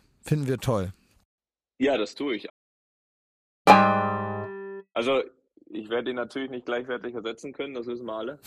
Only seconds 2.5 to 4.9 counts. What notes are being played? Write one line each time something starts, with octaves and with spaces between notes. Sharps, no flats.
G#2 G3 G#3 G5 G#5